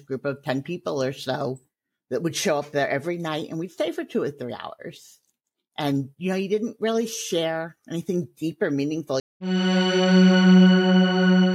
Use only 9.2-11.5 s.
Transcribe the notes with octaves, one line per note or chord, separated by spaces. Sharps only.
F#3 F#6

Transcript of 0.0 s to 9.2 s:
group of 10 people or so that would show up there every night and we'd stay for two or three hours. And, you know, you didn't really share anything deep or meaningful.